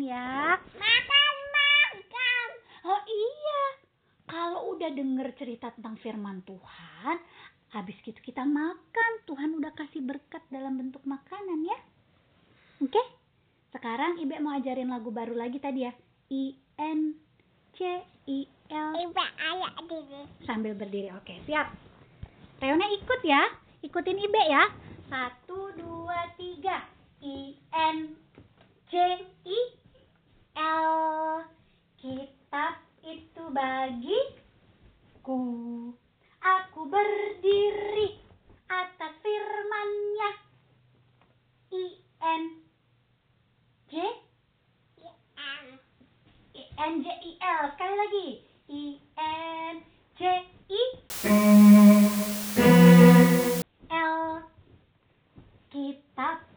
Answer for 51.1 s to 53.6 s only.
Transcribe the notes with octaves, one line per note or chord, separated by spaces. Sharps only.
G#3
F3 B3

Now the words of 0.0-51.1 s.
ya. Makan, makan. Oh iya, kalau udah denger cerita tentang firman Tuhan, habis gitu kita makan. Tuhan udah kasih berkat dalam bentuk makanan ya. Oke? Sekarang Ibe mau ajarin lagu baru lagi tadi ya. I N C I Sambil berdiri. Oke, siap. Reona ikut ya. Ikutin Ibe ya. Satu, dua, tiga. I N C I L. Kitab itu bagiku. Aku berdiri atas firmannya. I N J. I N J I L sekali lagi I N J I